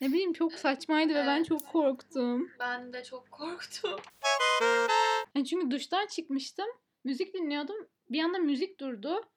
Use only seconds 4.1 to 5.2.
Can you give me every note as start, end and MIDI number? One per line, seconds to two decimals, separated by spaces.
4.24 4.34 73
4.24 4.34 76
4.24 4.34 80
4.39 4.58 71
4.39 4.58 75
4.39 4.58 84
4.60 4.88 58
4.60 4.88 70
4.60 4.88 72
4.88 5.19 69
4.88 5.19 72
4.88 5.19 82